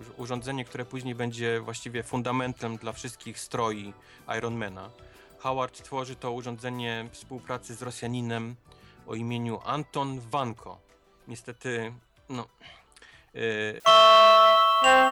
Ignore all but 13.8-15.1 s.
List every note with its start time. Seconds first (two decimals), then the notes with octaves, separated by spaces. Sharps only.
13.86 E5 C#6 G7
14.84 C4 F7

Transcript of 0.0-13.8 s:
Urządzenie, które później będzie właściwie fundamentem dla wszystkich stroi Ironmana. Howard tworzy to urządzenie w współpracy z Rosjaninem o imieniu Anton Vanko. Niestety, no. e,